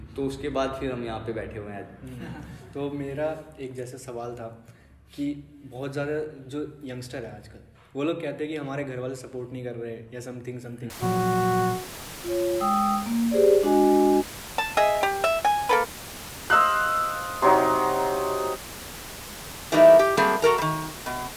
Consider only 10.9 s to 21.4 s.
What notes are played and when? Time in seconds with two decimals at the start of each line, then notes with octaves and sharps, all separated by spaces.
11.02 A#2 F3 F#3 F#4
12.24 F4 C#5
12.60 G#3 G5 D#6 E6
13.06 A#3
13.31 G4 G#4 C5 D5
13.63 G#3 D4 F#4 D#5 G#5
14.58 A5
14.77 G#4 D#5 E5
15.03 G4
15.24 E5
15.45 G#5
15.69 A#3 A4 B4
16.50 C5 D#5 F5 E6 F#6
17.42 C3 F#3 D#4 C6
19.72 E3 G3 A3 A#3 D#4 E4
19.99 G4
20.17 F#3 G3 A3 A#3 C4 G#4
20.42 F#4 A4 A#4 A#5
20.58 D#3 G3
21.06 B2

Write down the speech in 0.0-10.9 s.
तो उसके बाद फिर हम यहाँ पे बैठे हुए हैं आज। हम्म। तो मेरा एक जैसा सवाल था कि बहुत ज़्यादा जो यंगस्टर है आजकल वो लोग कहते हैं कि हमारे घर वाले सपोर्ट नहीं कर रहे या समथिंग समथिंग